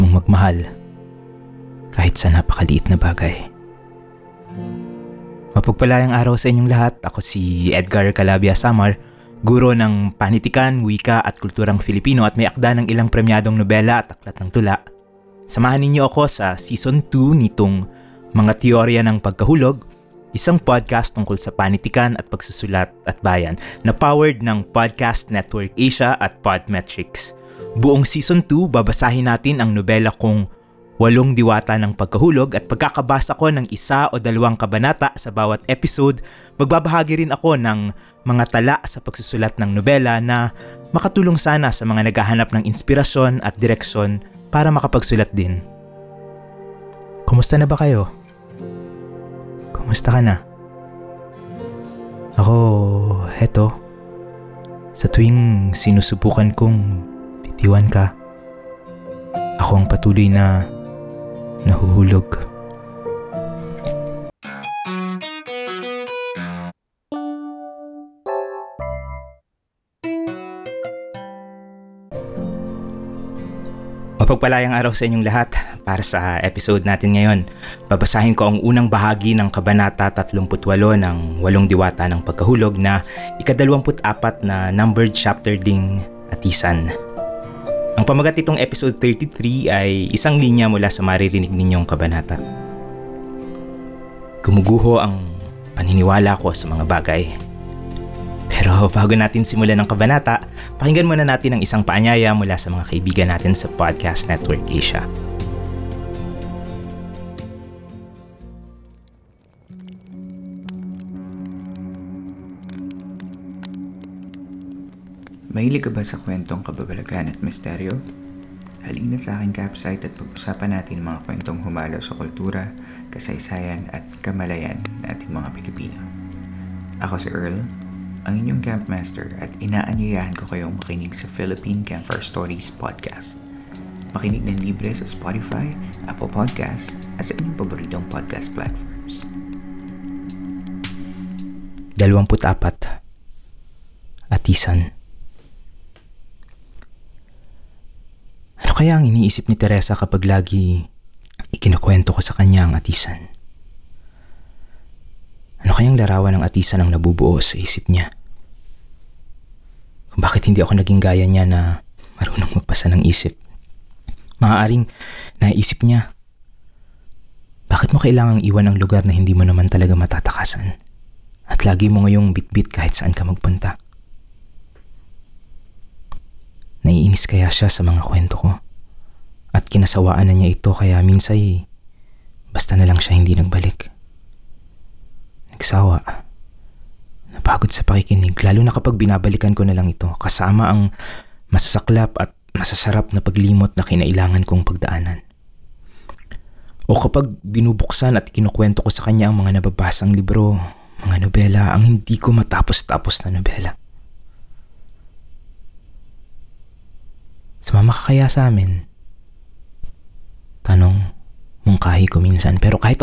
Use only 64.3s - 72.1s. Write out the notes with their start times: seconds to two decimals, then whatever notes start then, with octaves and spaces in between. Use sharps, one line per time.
64.45 C#2
64.65 G#5
64.86 F#3
65.22 D#4
65.47 B3
65.67 F#3
65.82 B3
66.08 B4
66.36 F2
67.12 D4 D5 F#5
68.26 G4 C5 C#5 E5 G#5 A5
68.79 C2 D5 E5 B5 C7
70.04 E4
70.27 F#3
70.66 C5
70.85 F5
71.14 G3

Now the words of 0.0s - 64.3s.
mong magmahal kahit sa napakaliit na bagay. Mapagpalayang araw sa inyong lahat. Ako si Edgar Calabia Samar, guro ng panitikan, wika at kulturang Filipino at may akda ng ilang premyadong nobela at aklat ng tula. Samahan ninyo ako sa Season 2 nitong Mga Teorya ng Pagkahulog, isang podcast tungkol sa panitikan at pagsusulat at bayan na powered ng Podcast Network Asia at Podmetrics. Buong Season 2, babasahin natin ang nobela kong Walong Diwata ng Pagkahulog at pagkakabasa ko ng isa o dalawang kabanata sa bawat episode, magbabahagi rin ako ng mga tala sa pagsusulat ng nobela na makatulong sana sa mga naghahanap ng inspirasyon at direksyon para makapagsulat din. Kumusta na ba kayo? Kumusta ka na? Ako, heto. Sa tuwing sinusubukan kong titiwan ka, ako ang patuloy na nahuhulog.